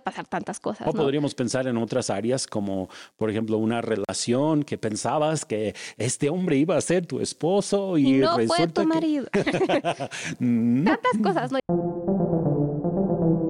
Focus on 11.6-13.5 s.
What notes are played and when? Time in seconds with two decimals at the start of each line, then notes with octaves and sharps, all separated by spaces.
11.69 F3
12.08 G3
12.20 F3
12.33 E3
12.45 D3
12.84 F3
12.97 G3
13.09 F3
13.22 E3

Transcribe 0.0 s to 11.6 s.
pasar tantas cosas. O podríamos pensar en otras áreas como, por ejemplo, una relación que pensabas que este hombre iba a ser tu esposo y, no fue tu marido. tantas cosas, ¿no?